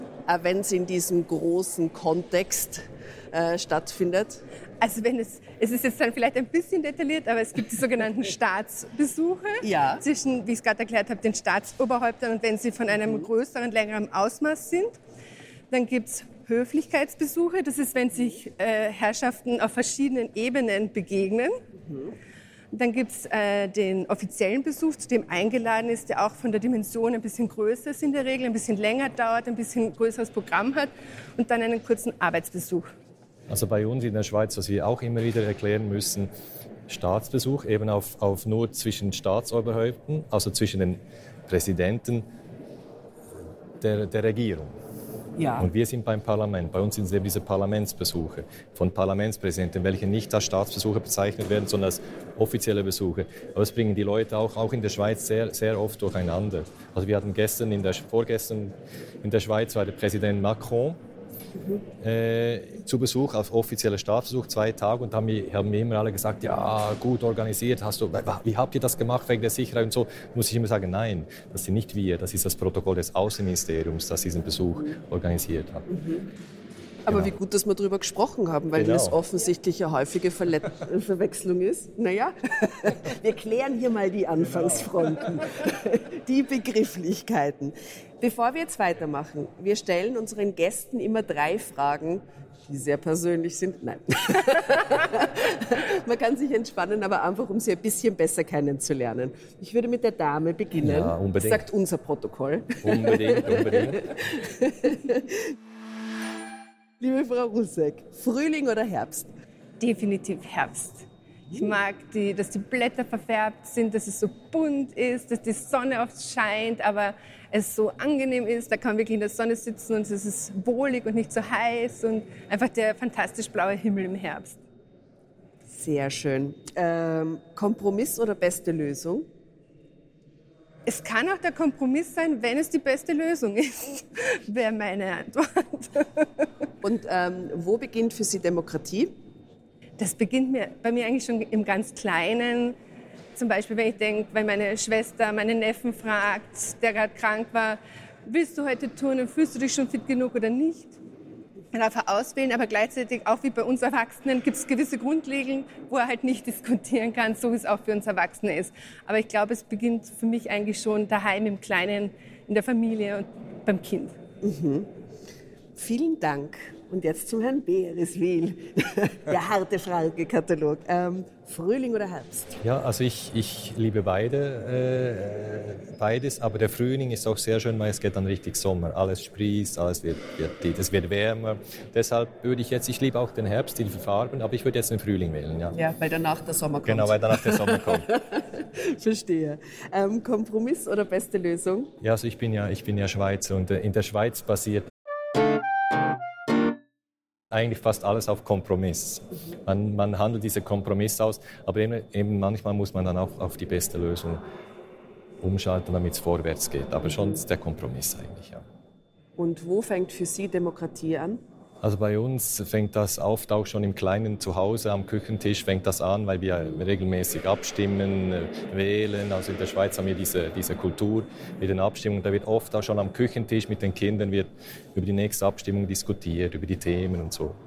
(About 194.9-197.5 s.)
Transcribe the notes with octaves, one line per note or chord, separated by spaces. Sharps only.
D5
D3 A3 D#4 A4 F5
G5
D2 C3 D#3
F5
D#3 G3 A#3 D4 F4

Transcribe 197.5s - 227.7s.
eigentlich fast alles auf Kompromiss. Man, man handelt diese Kompromiss aus, aber eben, eben manchmal muss man dann auch auf die beste Lösung umschalten, damit es vorwärts geht. Aber schon der Kompromiss eigentlich, ja. Und wo fängt für Sie Demokratie an? Also bei uns fängt das oft auch schon im kleinen Zuhause am Küchentisch fängt das an, weil wir regelmäßig abstimmen, äh, wählen. Also in der Schweiz haben wir diese, diese Kultur mit den Abstimmungen. Da wird oft auch schon am Küchentisch mit den Kindern wird über die nächste Abstimmung diskutiert, über die Themen und so.